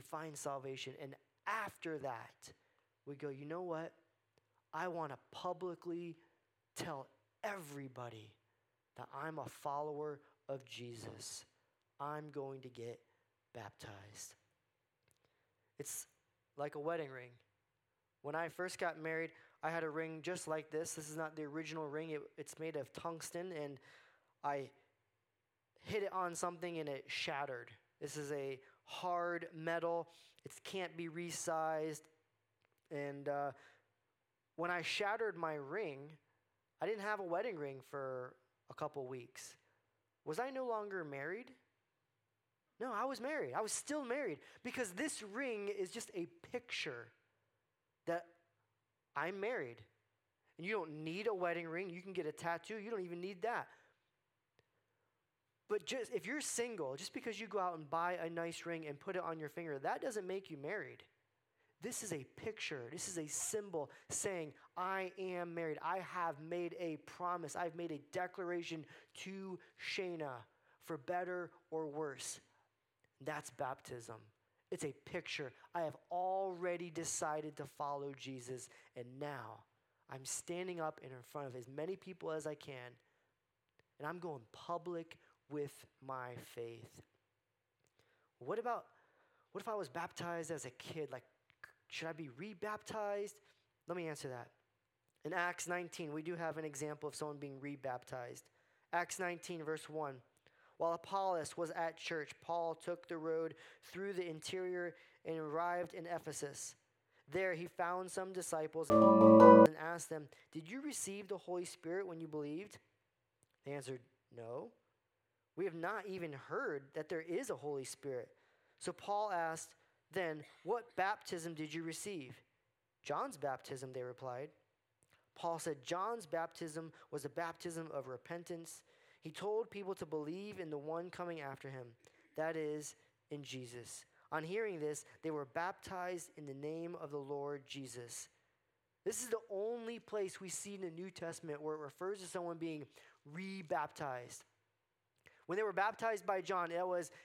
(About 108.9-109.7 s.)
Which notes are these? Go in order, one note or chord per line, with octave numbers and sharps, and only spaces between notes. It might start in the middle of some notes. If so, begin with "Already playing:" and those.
Already playing: A2 D5
G3
A2
G3 B4